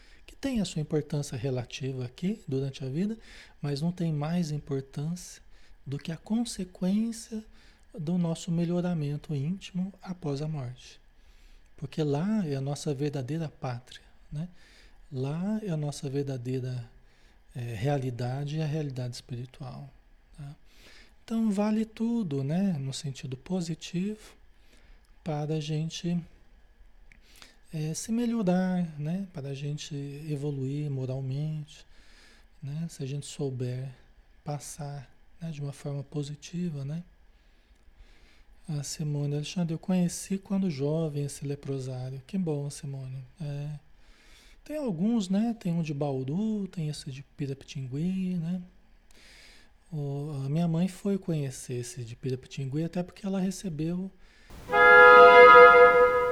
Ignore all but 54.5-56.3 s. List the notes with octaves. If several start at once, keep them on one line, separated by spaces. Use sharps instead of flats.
G#4 B4 F5